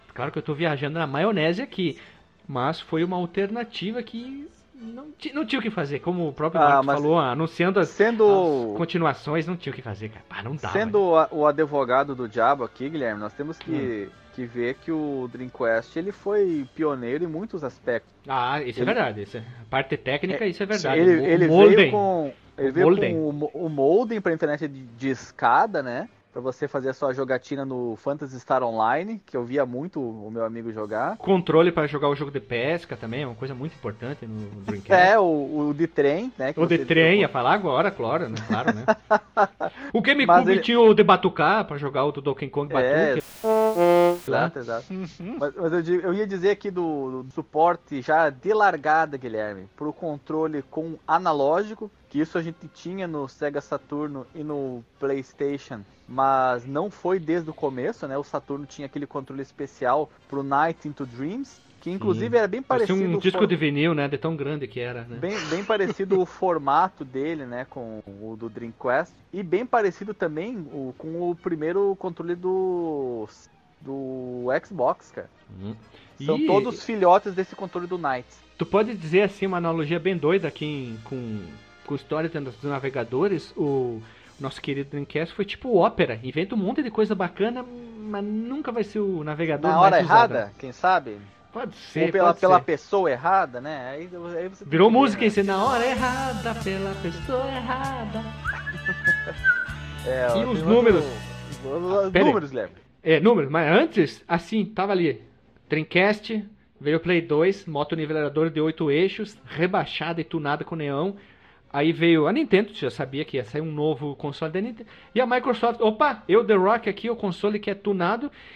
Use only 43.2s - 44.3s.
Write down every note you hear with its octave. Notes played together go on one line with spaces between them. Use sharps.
A3
F3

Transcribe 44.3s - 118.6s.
lá. exato, exato. Mas, mas eu, eu ia dizer aqui do, do suporte já de largada, Guilherme, pro controle com analógico, que isso a gente tinha no Sega Saturno e no PlayStation, mas não foi desde o começo, né? O Saturno tinha aquele controle especial pro Night into Dreams, que inclusive era bem Parecia parecido um o disco for- de vinil, né? De tão grande que era, né? Bem, bem parecido o formato dele, né, com o do Dreamcast. E bem parecido também o, com o primeiro controle do, do Xbox, cara. Hum. São E todos filhotes desse controle do Knights. Tu pode dizer assim, uma analogia bem doida aqui em- com, com história dos navegadores, o nosso querido Dreamcast foi tipo o Opera, inventa um monte de coisa bacana, mas nunca vai ser o navegador Na hora usado. errada, quem sabe? Pode ser, Ou pela, pode pela ser. pessoa errada, né? Aí, aí você Virou música né? em si, na hora errada, pela pessoa errada. É, E os números? outro- Os Pera aí. números, Guilherme. É, números, mas antes, assim, tava ali. Dreamcast, veio o Play 2, moto nivelador de 8 eixos, rebaixada e tunada com neon. Aí veio a Nintendo, já sabia que ia sair um novo console da Nintendo. E a Microsoft, opa, eu The Rock aqui, o console que é tunado.